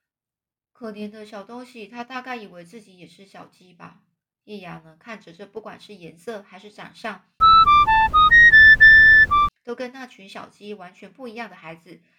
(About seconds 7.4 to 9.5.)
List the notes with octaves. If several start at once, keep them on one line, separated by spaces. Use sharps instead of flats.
E6
D6
A5
D#6
A#6
A6
A6
D6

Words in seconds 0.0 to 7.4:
可怜的小东西，他大概以为自己也是小鸡吧。叶芽呢，看着这不管是颜色还是长相，